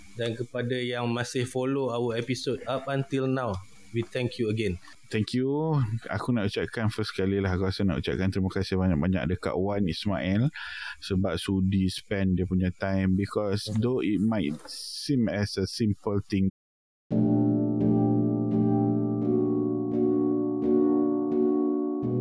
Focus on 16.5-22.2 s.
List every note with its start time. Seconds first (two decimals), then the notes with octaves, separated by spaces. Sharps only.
17.11 A#2 F3 A3 D4 G4
17.81 A#2 F3 A3 D4 G4
18.51 A#2 F3 A3 D4 G4
19.22 A#3 D4 F#4
19.91 A#3 D4 F#4
20.62 A#3 D4 F#4
21.31 A#3 D4 F#4
22.02 B2 G#3 B3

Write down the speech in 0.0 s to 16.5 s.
Dan kepada yang masih follow our episode up until now, we thank you again. Thank you. Aku nak ucapkan first kali lah aku rasa nak ucapkan terima kasih banyak-banyak dekat Wan Ismail sebab sudi spend dia punya time because though it might seem as a simple thing